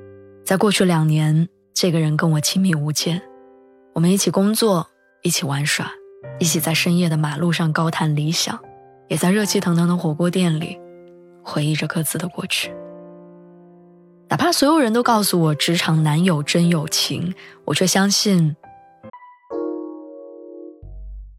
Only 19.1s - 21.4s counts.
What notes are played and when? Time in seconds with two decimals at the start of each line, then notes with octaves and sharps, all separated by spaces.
19.13 B5
19.50 D#4 F4 G#4 A#4 C#5
20.83 G1